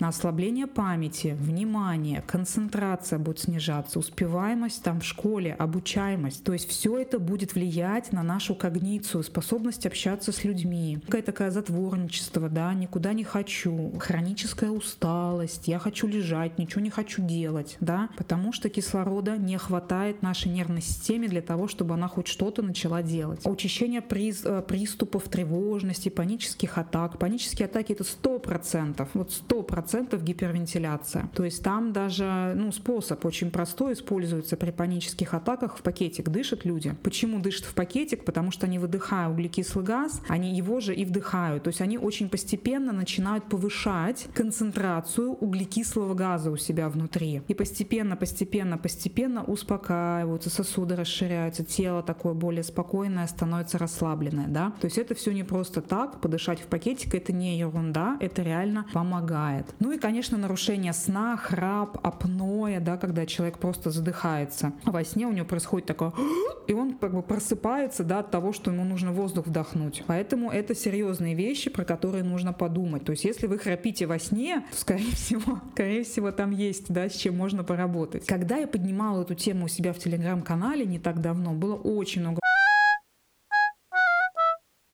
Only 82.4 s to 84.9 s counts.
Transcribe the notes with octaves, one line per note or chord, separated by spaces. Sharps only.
F#5
G5
G#5
G#5
F#5
F5
F#5
E5